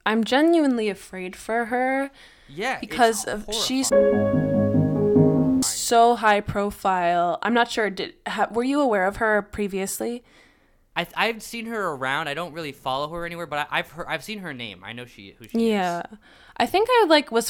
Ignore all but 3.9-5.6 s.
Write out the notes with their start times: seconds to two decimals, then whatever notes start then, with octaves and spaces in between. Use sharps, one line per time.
3.91 G#3 C#5
4.12 G#2
4.33 D#3
4.54 G#2
4.74 D#3
4.95 G#3
5.16 D#3
5.36 F2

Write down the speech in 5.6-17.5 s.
so high profile. I'm not sure did ha, were you aware of her previously? I I've seen her around. I don't really follow her anywhere, but I, I've heard I've seen her name. I know she who she Yeah. is. Yeah, I think I like was